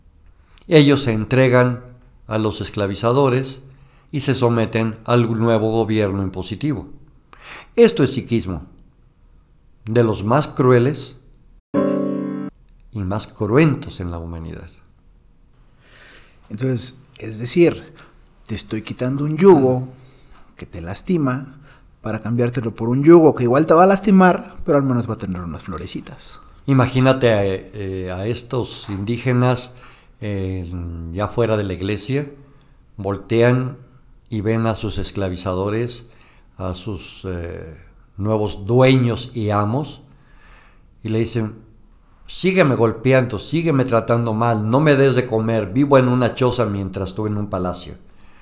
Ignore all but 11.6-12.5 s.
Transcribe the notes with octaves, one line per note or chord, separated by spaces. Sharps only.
D3 G3 C4 C#5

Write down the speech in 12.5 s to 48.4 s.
y más cruentos en la humanidad. Entonces, es decir, te estoy quitando un yugo que te lastima para cambiártelo por un yugo que igual te va a lastimar, pero al menos va a tener unas florecitas. Imagínate a, eh, estos indígenas ya fuera de la iglesia, voltean y ven a sus esclavizadores, a sus eh, nuevos dueños y amos, y le dicen, sígueme golpeando, sígueme tratando mal, no me des de comer, vivo en una choza mientras tú en un palacio.